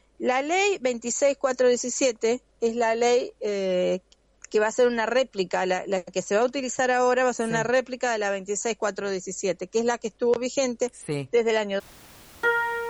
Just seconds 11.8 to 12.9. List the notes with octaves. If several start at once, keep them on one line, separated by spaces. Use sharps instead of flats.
A#4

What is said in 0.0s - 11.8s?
la ley 26417 es la ley eh, que va a ser una réplica la, la que se va a utilizar ahora va a ser Sí. una réplica de la 26417 que es la que estuvo vigente Sí, desde el año